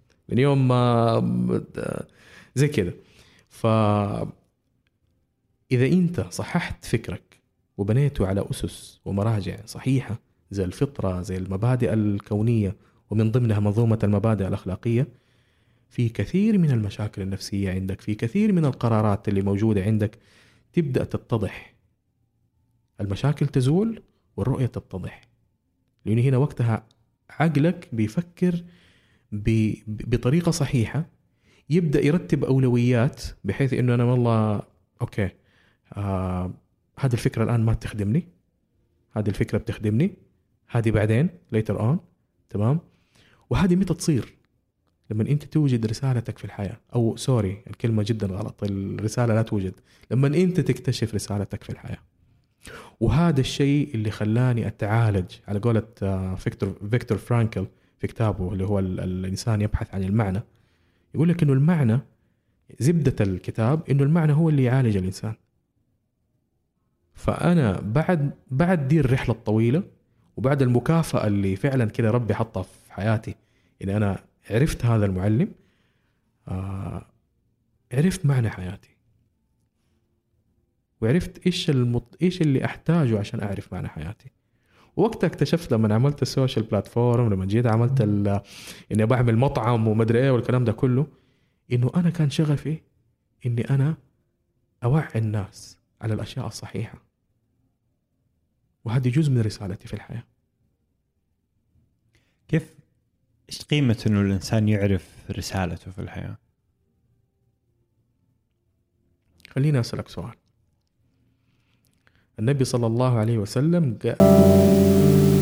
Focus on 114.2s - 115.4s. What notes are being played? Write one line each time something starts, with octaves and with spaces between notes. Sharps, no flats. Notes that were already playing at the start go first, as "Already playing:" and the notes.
Already playing: F#2 D3 G3 D5 E5
F#2
F#2
D3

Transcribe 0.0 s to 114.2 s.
من يوم ما زي كده ف إذا أنت صححت فكرك وبنيته على أسس ومراجع صحيحة زي الفطرة زي المبادئ الكونية ومن ضمنها منظومة المبادئ الأخلاقية في كثير من المشاكل النفسية عندك في كثير من القرارات اللي موجودة عندك تبدأ تتضح. المشاكل تزول والرؤية تتضح. لأنه هنا وقتها عقلك بيفكر ب- بطريقة صحيحة يبدأ يرتب أولويات بحيث إنه أنا والله okay آه هذه الفكرة الآن ما بتخدمني هذه الفكرة بتخدمني هذه بعدين later on تمام؟ وهذه متى تصير؟ لما أنت توجد رسالتك في الحياة أو sorry الكلمة جدا غلط الرسالة لا توجد لما أنت تكتشف رسالتك في الحياة. وهذا الشيء اللي خلاني أتعالج على قولة آه، فيكتور فيكتور فرانكل في كتابه اللي هو الإنسان يبحث عن المعنى. يقول لك إنه المعنى زبدة الكتاب إنه المعنى هو اللي يعالج الإنسان. فأنا بعد بعد دي الرحلة الطويلة وبعد المكافأة اللي فعلا كده ربي حطها في حياتي اني أنا عرفت هذا المعلم آه عرفت معنى حياتي. وعرفت إيش المط... إيش اللي أحتاجه عشان أعرف معنى حياتي. وقتها اكتشفت لما عملت السوشيال بلاتفورم لما جيت عملت ال... إني بعمل مطعم ومدري إيه والكلام ده كله إنه أنا كان شغفي إني أنا أوعي الناس على الأشياء الصحيحة. وهذه جزء من رسالتي في الحياة. كيف إيش قيمة إنه الإنسان يعرف رسالته في الحياة؟ خليني أسألك سؤال. النبي صلى الله عليه وسلم